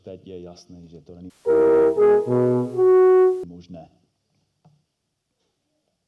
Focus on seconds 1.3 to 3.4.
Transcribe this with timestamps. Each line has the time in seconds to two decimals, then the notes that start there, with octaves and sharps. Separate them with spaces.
1.47 F2 E4 G4 A#4
1.97 B2 G#3 G#4
2.28 B2
2.76 F#4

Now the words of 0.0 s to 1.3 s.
teď je jasné, že to není